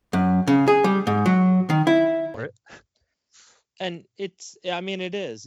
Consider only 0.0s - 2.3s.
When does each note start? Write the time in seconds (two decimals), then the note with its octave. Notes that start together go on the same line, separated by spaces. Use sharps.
0.13 F#2
0.48 C#3
0.68 G#4
0.84 G3
1.07 G#2
1.26 F#3
1.70 D#3
1.87 E4